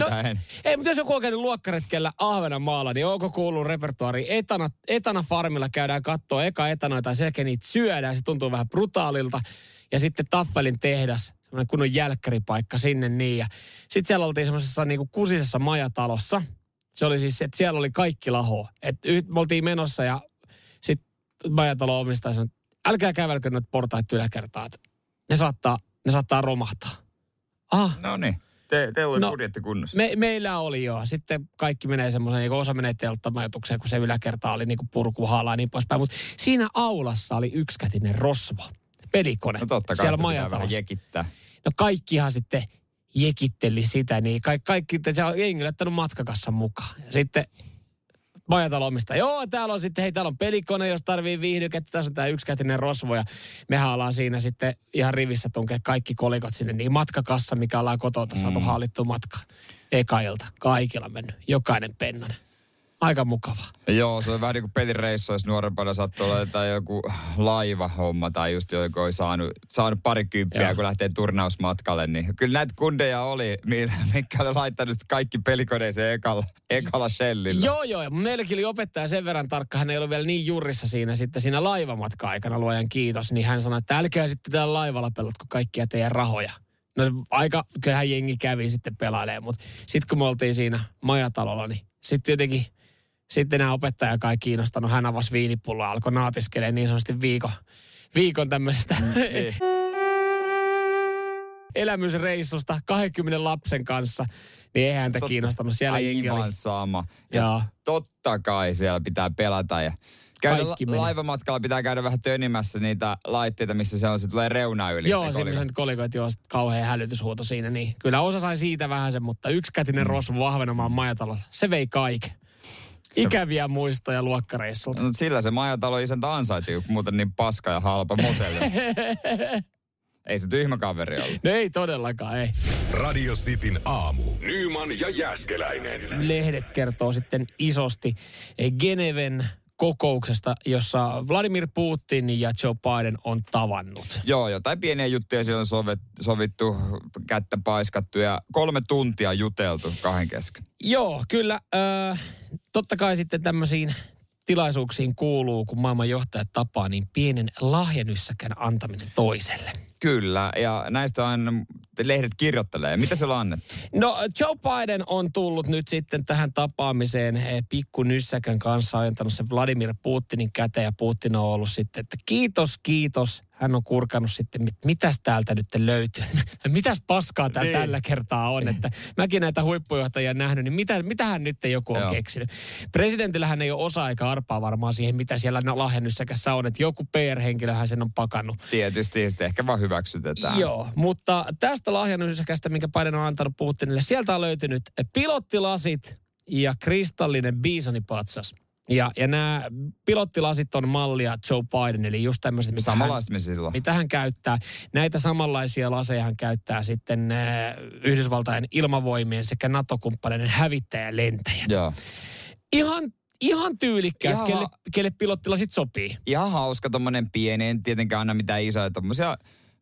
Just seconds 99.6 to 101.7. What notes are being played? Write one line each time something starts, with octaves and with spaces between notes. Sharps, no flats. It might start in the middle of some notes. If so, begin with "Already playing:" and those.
Already playing: F#4
G4
G4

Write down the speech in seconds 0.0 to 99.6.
Okay, no, en. ei, mutta jos joku on käynyt luokkaretkellä Ahvenanmaalla, niin onko kuullut repertuaari? Etana, Etana Farmilla käydään katsoa eka etanoita ja sen jälkeen niitä syödään. Se tuntuu vähän brutaalilta. Ja sitten Taffelin tehdas, semmoinen kunnon jälkkäripaikka sinne niin. Ja sitten siellä oltiin semmoisessa niinku kusisessa majatalossa. Se oli siis, että siellä oli kaikki laho. Että me oltiin menossa ja sitten majatalo omistaja sanoi, että älkää kävelkö noita portaita yläkertaa, että ne saattaa, ne saattaa romahtaa. Ah, No niin. Te, teillä oli No, budjetti kunnossa. me, meillä oli jo. Sitten kaikki menee semmoisen, niin osa menee telttamajoitukseen, kun se yläkerta oli niin purkuhaala ja niin poispäin. Mutta siinä aulassa oli yksikätinen rosvo, pelikone. No totta kai siellä sitä vähän majatalossa. jekittää. No kaikkihan sitten jekitteli sitä, niin kaikki, kaikki se on jengi laittanut matkakassan mukaan. Ja sitten majatalomista, joo, täällä on sitten, hei, täällä on pelikone, jos tarvii viihdykettä, tässä on tämä yksikätinen rosvo, ja mehän ollaan siinä sitten ihan rivissä tunkea kaikki kolikot sinne, niin matkakassa, mikä ollaan kotota saatu mm. haalittua matka. Eka ilta, kaikilla mennyt, jokainen pennanen. Aika mukava. Joo, se on vähän niin kuin pelireissu, jos nuorempana sattui olla jotain joku laivahomma tai just joku oli saanut, saanut parikymppiä, kun lähtee turnausmatkalle. Niin kyllä näitä kundeja oli, mi- mitkä oli laittanut kaikki pelikoneeseen ekalla, ekalla shellillä. Joo, joo. Ja meilläkin oli opettaja sen verran tarkka, hän ei ollut vielä niin jurissa siinä sitten siinä laivamatka-aikana, luojan kiitos, niin hän sanoi, että älkää sitten täällä laivalla pelatko kaikkia teidän rahoja. No aika, kyllähän jengi kävi sitten pelailemaan, mutta sitten kun me oltiin siinä majatalolla, niin sitten jotenkin, sitten nämä opettaja kai kiinnostanut, hän avasi viinipulloa, alkoi naatiskelemaan niin sanotusti viikon, viikon tämmöisestä niin.